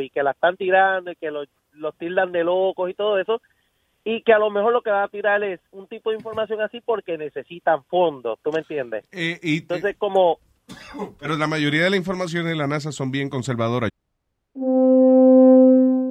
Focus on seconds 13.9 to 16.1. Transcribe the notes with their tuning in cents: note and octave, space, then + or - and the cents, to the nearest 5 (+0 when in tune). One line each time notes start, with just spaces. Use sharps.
C4 -20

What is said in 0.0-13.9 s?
y que la están tirando y que los, los tildan de locos y todo eso. Y que a lo mejor lo que va a tirar es un tipo de información así porque necesitan fondos, ¿tú me entiendes? Eh, y- Entonces, como Pero la mayoría de la información de la NASA son bien conservadoras.